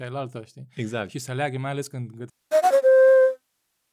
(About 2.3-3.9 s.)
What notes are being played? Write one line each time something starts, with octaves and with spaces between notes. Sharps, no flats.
D#5
F#5
C#5
C5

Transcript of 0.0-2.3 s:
aia altă, știi? Exact. Și să leagă, mai ales când